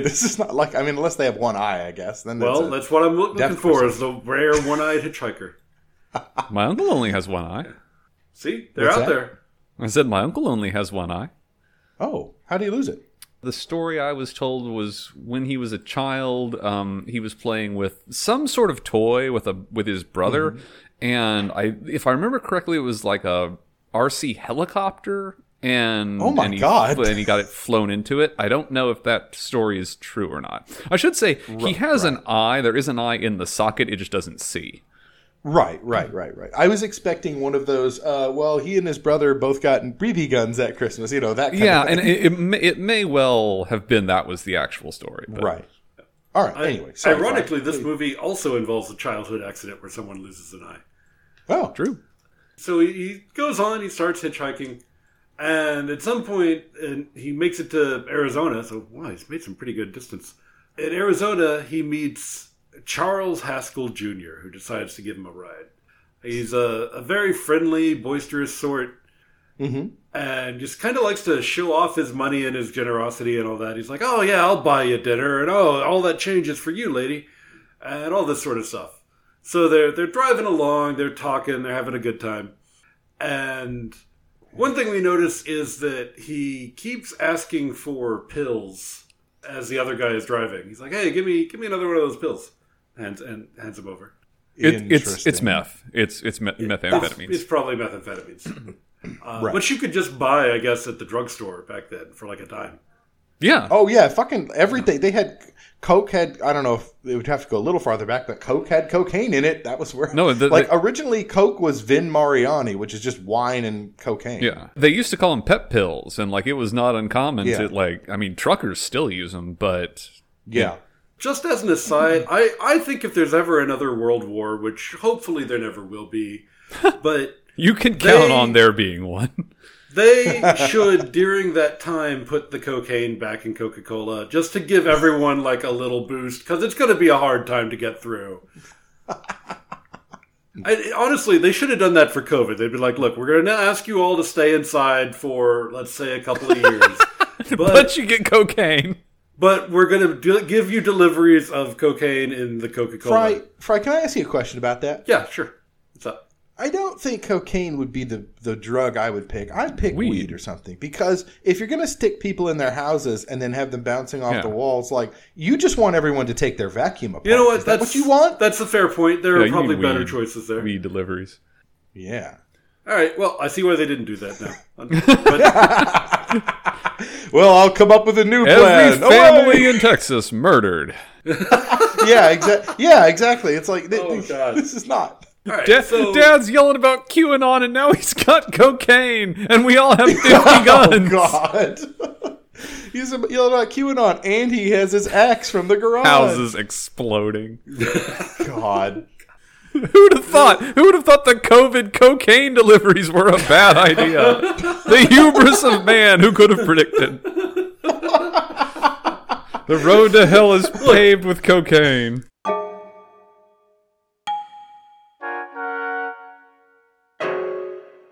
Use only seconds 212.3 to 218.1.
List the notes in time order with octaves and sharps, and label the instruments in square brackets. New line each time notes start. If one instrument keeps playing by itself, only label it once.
[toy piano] G#4 D#5 F5 A5 D6
[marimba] G#5
[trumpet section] D4 F4 A#4 C#5 F#5 G#5
C#4 A#4 F#5
[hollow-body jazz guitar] F#4 G#4 C5 C#5 D#5 E5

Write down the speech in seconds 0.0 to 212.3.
This is not like I mean, unless they have one eye, I guess. Then Well, that's what I'm looking depth for is the rare one-eyed hitchhiker. My uncle only has one eye. See, they're What's out that? there. I said my uncle only has one eye. oh, how do you lose it? The story I was told was when he was a child, um, he was playing with some sort of toy with a with his brother, Mm-hmm. and I, if I remember correctly, it was like a RC helicopter. And Oh my and he, God. And he got it flown into it. I don't know if that story is true or not. I should say he has an eye. There is an eye in the socket. It just doesn't see. Right, right, right, right. I was expecting one of those. Uh, well, he and his brother both got BB guns at Christmas. You know that. Kind Yeah, of and it, it, may, it may well have been that was the actual story. But right. All right. Anyway, sorry, Ironically, Fry. this movie also involves a childhood accident where someone loses an eye. Oh, True. So he, he goes on, he starts hitchhiking, and at some point, and he makes it to Arizona. So, wow, he's made some pretty good distance. In Arizona, he meets Charles Haskell Jr., who decides to give him a ride. He's a, a very friendly, boisterous sort, mm-hmm. and just kind of likes to show off his money and his generosity and all that. He's like, "Oh yeah, I'll buy you dinner," and "Oh, all that change is for you, lady," and all this sort of stuff. So they're they're driving along, they're talking, they're having a good time. And one thing we notice is that he keeps asking for pills as the other guy is driving. He's like, "Hey, give me give me another one of those pills," hands and hands him over. It, it's it's meth. It's it's me- It's, methamphetamines. it's probably methamphetamines, uh, Right. which you could just buy, I guess, at the drugstore back then for like a dime. yeah. Oh yeah, fucking everything. They had Coke had. I don't know if they would have to go a little farther back, but Coke had cocaine in it. That was where. No, the- like the- originally Coke was Vin Mariani, which is just wine and cocaine. Yeah, they used to call them pep pills, and like it was not uncommon Yeah. to like. I mean, truckers still use them, but yeah. Just as an aside, I, I think if there's ever another world war, which hopefully there never will be, but You can count They- on there being one. they should during that time put the cocaine back in Coca-Cola just to give everyone like a little boost because it's going to be a hard time to get through. I, honestly, they should have done that for COVID. They'd be like, "Look, we're going to ask you all to stay inside for let's say a couple of years, But, but you get cocaine. But we're going to de- give you deliveries of cocaine in the Coca-Cola." Fry, Fry, can I ask you a question about that? Yeah, sure. What's up? I don't think cocaine would be the, the drug I would pick. I'd pick weed. Weed. or something because if you're going to stick people in their houses and then have them bouncing off Yeah. the walls, like you just want everyone to take their vacuum apart. You know what? Is that That's what you want? That's a fair point. There Yeah, are you probably need better weed. choices there. Weed deliveries. yeah. All right. Well, I see why they didn't do that now. But Well, I'll come up with a new Every plan. Oh, family Away! in Texas murdered. yeah, exactly. Yeah, exactly. It's like th- Oh, th- God. this is not. all right. Da- so, Dad's yelling about QAnon, and now he's got cocaine, and we all have 50 Oh guns. God. He's yelling about QAnon, and he has his axe from the garage. Houses exploding. God. Who'd have thought? Who would have thought the COVID cocaine deliveries were a bad idea? the hubris of man. Who could have predicted? The road to hell is paved with cocaine.